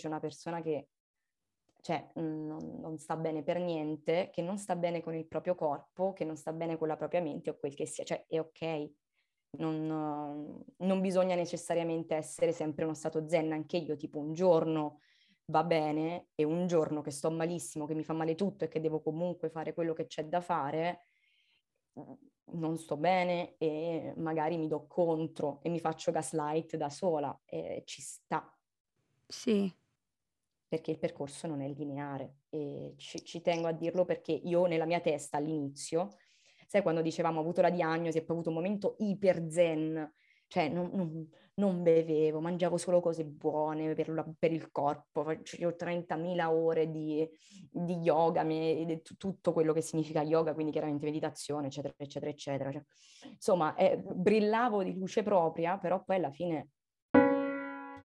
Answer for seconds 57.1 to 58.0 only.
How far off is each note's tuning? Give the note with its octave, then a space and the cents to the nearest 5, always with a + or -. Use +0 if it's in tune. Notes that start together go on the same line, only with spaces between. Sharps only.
C#4 +0 B4 +0